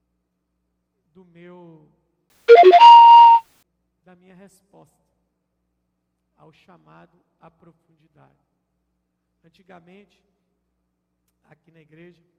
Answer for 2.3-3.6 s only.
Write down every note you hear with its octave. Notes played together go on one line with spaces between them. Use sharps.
A#4
F5
F#4
F5
A#5